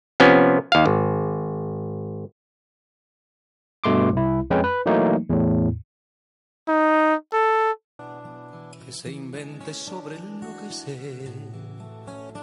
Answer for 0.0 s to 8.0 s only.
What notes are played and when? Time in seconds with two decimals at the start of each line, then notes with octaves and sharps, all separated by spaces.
0.20 C3 F3 B3 C#4
0.72 D#2 F5
0.86 G#1
3.84 G2 B2 A3 C6 D6
4.12 C2 E4
4.50 F2 G#3 C#4 B4 G5
4.64 B4
4.86 E3 F#3 A3 A#3 D#4
5.30 E2 A2
6.68 D#4
7.33 A4